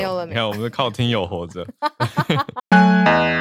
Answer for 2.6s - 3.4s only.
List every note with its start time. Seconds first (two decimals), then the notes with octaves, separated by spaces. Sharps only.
2.72 F#3 A3 G#5 F#6
3.06 E2 D#5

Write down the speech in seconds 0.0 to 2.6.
没有了，你看我们是靠听友活着，